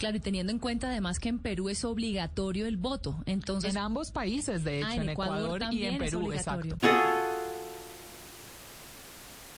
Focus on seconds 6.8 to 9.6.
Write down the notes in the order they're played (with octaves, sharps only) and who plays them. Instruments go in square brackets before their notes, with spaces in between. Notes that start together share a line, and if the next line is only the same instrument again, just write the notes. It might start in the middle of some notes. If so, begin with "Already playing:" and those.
[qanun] F4 F#4 G#4 A4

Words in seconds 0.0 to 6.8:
Claro, y teniendo en cuenta además que en Perú es obligatorio el voto, entonces... En ambos países, de ah, hecho, en, Ecuador, y en Perú, exacto.